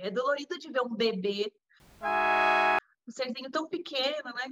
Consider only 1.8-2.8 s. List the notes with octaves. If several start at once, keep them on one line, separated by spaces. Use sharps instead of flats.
G#3 D#4 F#4 E5 G#5